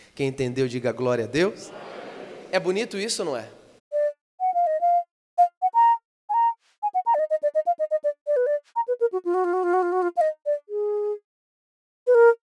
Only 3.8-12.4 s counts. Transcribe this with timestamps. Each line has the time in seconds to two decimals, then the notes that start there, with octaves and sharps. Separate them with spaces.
3.92 D5
4.40 F#5
4.54 F5
4.67 D#5
4.81 F5
5.38 F5
5.62 F#5
5.74 A#5
6.29 G#5
6.34 A#5
6.83 G#5
6.94 F#5
7.06 A#5
7.14 D5
7.19 D#5
7.30 D#5
7.43 D5
7.55 D#5
7.67 F5
7.79 D#5
7.91 D#5
8.04 D5
8.27 D5
8.36 B4
8.46 D5
8.76 A#5
8.88 B4
9.01 A#4
9.12 F#4
9.25 F4
9.34 F#4
9.44 F4
9.53 F#4
9.63 F4
9.73 F#4
9.82 F4
9.92 F#4
10.02 F4
10.17 F5
10.21 D#5
10.46 D5
10.69 G#4
12.07 B4
12.15 A#4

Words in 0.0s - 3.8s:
Quem entendeu, diga glória a Deus. É bonito isso, não é?